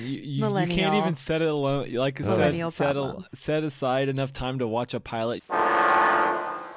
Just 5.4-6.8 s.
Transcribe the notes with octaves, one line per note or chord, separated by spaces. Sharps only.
G#1 C#2 A2 D3 D#3 F3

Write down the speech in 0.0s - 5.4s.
You you, you can't even set it alone. Like set set, a, set aside enough time to watch a pilot.